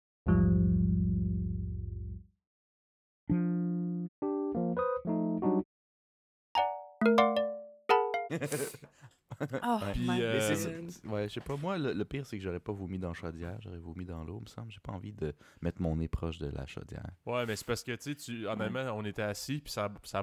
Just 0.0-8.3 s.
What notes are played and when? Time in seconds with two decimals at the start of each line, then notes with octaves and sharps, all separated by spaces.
0.26 A#1 E2 G#2 F3 G3
3.30 F3 D4
4.22 D4 G4
4.55 F3 A#3
4.77 B4 C5 D#6
5.05 F3 A3 D#4
5.42 F#3 G3 D4 D#4 F#4
6.55 D5 F#5 G#5 A#5
7.01 A3 A#4
7.18 D5 F5 F#5 C6 D6
7.37 D5
7.89 G#4 A#4 F#5 A5 B5
8.14 F5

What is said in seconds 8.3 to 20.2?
Oh, Puis, my euh, c'est. Ouais, je sais pas, moi, le, le pire, c'est que j'aurais pas vomi dans la chaudière, j'aurais vomi dans l'eau, me semble. J'ai pas envie de mettre mon nez proche de la chaudière. Ouais, mais c'est parce que, tu sais, tu- honnêtement, on était assis puis ça, ça